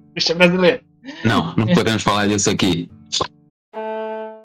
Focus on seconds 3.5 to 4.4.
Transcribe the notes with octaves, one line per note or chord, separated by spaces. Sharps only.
A3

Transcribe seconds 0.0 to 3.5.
Bruxo é brasileiro. Não, não podemos falar disso aqui.